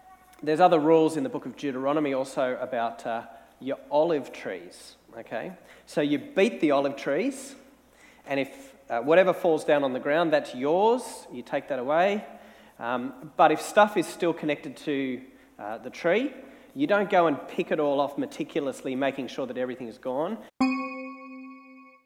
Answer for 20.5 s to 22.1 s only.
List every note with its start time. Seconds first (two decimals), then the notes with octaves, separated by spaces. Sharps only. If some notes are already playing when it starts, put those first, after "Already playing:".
20.61 C4 C#6 C#7 D#7